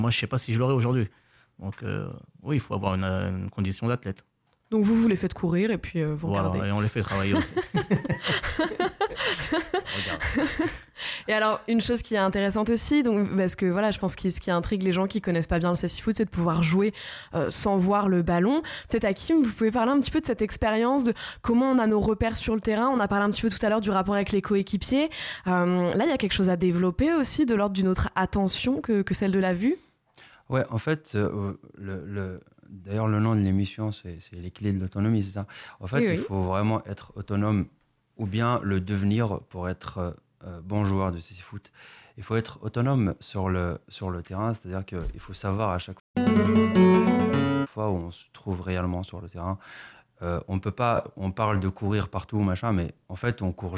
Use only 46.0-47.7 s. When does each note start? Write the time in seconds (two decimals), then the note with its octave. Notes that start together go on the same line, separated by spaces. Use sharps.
46.17 B3
46.27 A3
46.36 G#3
46.45 A3
46.55 A3
46.75 F#3
46.94 A3
47.07 B3
47.19 A3
47.33 C#3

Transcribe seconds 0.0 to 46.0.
Moi, je sais pas si je l'aurai aujourd'hui. Donc, euh, oui, il faut avoir une, condition d'athlète. Donc, vous, vous les faites courir et puis euh, vous voilà, regardez. et on les fait travailler aussi. Et alors, une chose qui est intéressante aussi, donc, parce que voilà, je pense que ce qui intrigue les gens qui connaissent pas bien le sexy foot, c'est de pouvoir jouer euh, sans voir le ballon. Peut-être Hakim, vous pouvez parler un petit peu de cette expérience, de comment on a nos repères sur le terrain. On a parlé un petit peu tout à l'heure du rapport avec les coéquipiers. Euh, là, il y a quelque chose à développer aussi de l'ordre d'une autre attention que, que, celle de la vue. Ouais, en fait, euh, le, le... d'ailleurs, le nom de l'émission, c'est les clés de l'autonomie, c'est ça? En fait, il faut vraiment être autonome ou bien le devenir pour être euh, bon joueur de CC Foot. Il faut être autonome sur le, sur le terrain, c'est-à-dire qu'il faut savoir à chaque